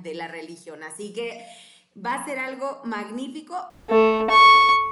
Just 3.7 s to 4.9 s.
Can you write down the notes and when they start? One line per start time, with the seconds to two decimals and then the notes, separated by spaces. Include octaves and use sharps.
3.90 A3
4.30 C#6